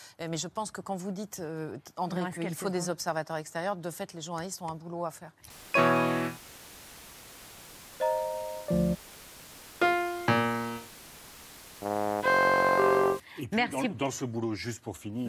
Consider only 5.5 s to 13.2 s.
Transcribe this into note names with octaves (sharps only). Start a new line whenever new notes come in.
B2 E3 E4 C#5 D#7
C5 D#5 A#5
D2 F3 D5
F4
A#2
G#2
F#1 C5
G4